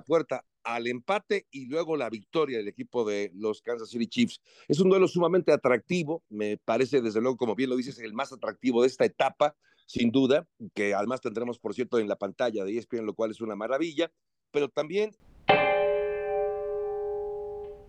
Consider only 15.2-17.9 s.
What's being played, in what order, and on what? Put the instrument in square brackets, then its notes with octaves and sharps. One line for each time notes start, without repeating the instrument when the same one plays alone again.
[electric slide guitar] G#4 C5 D5 G5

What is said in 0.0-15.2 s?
puerta al empate y luego la victoria del equipo de los Kansas City Chiefs. Es un duelo sumamente atractivo, me parece desde luego, como bien lo dices, el más atractivo de esta etapa, sin duda, que además tendremos, por cierto, en la pantalla de ESPN, lo cual es una maravilla, pero también